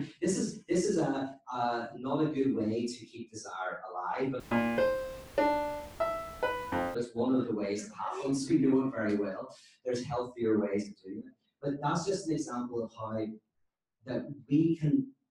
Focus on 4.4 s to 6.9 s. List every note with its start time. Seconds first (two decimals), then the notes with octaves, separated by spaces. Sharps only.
4.51 A#2
4.78 C5
5.38 D4
6.00 E5
6.43 B4
6.72 F2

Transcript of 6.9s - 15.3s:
it's one of the ways it happens. We know it very well. There's healthier ways of doing it. But that's just an example of how that we can